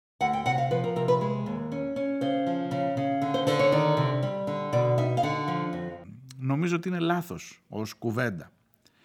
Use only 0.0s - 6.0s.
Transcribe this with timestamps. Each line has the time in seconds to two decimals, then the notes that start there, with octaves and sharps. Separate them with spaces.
0.21 D2 F#5
0.33 G5
0.46 C3 F#5
0.58 F5
0.71 F3 B4
0.84 A#4
0.96 C3 A#4
1.08 B4
1.21 G#3
1.46 D#2
1.72 C#4
1.96 C#4
2.21 C#3 C5
2.47 F3
2.71 C#3
2.97 C#3
3.22 D3
3.34 C5
3.47 D3 C5
3.59 C#5
3.72 D#3 D5
3.97 C3
4.23 G3
4.47 D3
4.72 B2 D5
4.98 D#4 E5
5.17 F5
5.23 D3 F#5
5.48 F3
5.73 F2